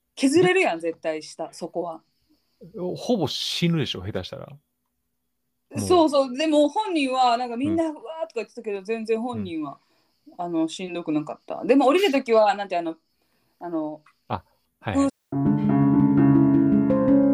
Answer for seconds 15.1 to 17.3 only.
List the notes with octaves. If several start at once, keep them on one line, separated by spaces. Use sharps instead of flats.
C#3
D3 G#3
C#3 G#3
C#4
D3
G#3
C#3 E4
E4
E4
G#3
C5
C#4